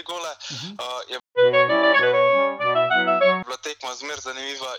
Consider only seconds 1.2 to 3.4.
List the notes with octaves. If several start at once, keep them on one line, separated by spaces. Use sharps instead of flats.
B2 B4
C#5
G3 C#4 E4 D5
D5
C#5
B2 B4
C#5
G3 C#4
B2 D5
E5
F#3 B3 E4 F#5
E5
F#3 C#5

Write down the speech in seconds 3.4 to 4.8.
bila tekma zmer zanimiva